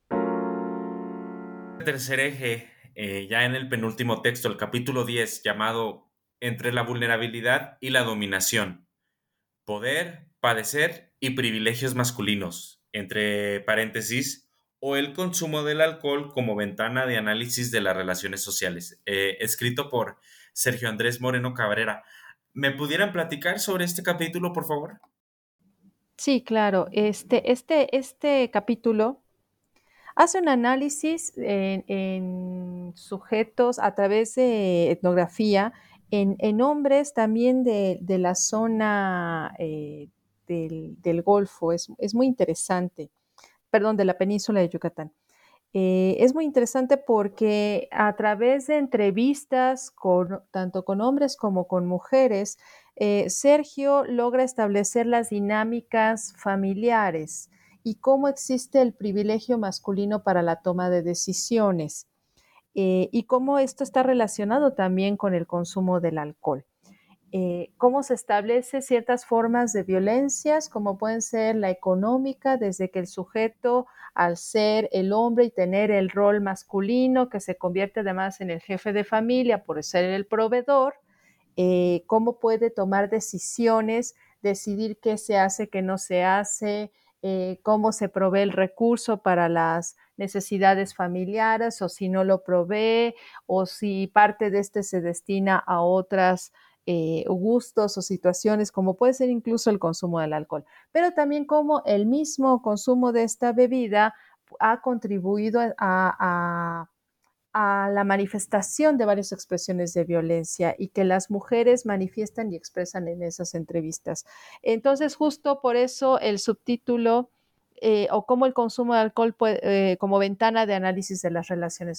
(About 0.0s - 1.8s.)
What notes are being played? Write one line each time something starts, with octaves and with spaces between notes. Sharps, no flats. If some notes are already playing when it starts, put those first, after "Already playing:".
F#3 A3 C#4 F4 A#4